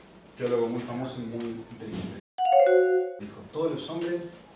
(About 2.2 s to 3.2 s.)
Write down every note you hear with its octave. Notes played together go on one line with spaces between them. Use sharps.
F#5
F5
C#5
C5
F#4